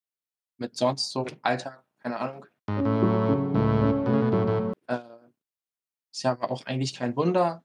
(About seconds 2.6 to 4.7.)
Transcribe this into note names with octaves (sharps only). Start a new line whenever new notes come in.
G#2
C#4
A2
F#3
C#3
C#2 A2
C#4
B2 A3
C#3
B2
A2 F#3
A2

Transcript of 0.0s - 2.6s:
Mit sonst so Alltag, keine Ahnung.